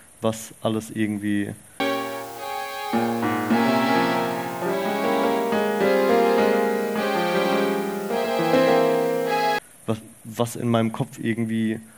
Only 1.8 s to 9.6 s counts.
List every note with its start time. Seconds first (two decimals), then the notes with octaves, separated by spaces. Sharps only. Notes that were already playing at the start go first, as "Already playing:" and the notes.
Already playing: A#2 C#4 G4 A#4 C#5 G5
2.36 G#4 C#5 G5
2.93 A#2
3.22 G#2
3.50 A#2 C#4 G4 A#4 E5 G#5
3.65 C3
3.94 F3
4.62 F3
4.66 G3 C#4 E4 G4 C#5
4.85 G#3
5.04 A#3
5.23 A#3
5.52 G#3
5.80 G3 C4 F4 G#4 C5
6.09 A#3
6.38 G#3
6.96 G#3 C#4 G4 C5 G5
7.14 F3
7.34 G3
7.45 G3
7.52 G#3
8.10 A#3 G#4 C5 E5 G5
8.24 A#3
8.39 E3
8.53 C4
8.68 A#3
9.25 G#4 E5 G#5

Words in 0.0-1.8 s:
was alles irgendwie,